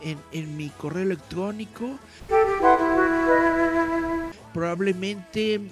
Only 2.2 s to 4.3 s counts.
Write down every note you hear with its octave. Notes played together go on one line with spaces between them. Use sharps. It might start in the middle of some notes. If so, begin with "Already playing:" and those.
G4 A4
G4
E4 B4 F#5 C6
E4
F#4
B4 D#5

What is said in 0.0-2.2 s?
en, mi correo electrónico.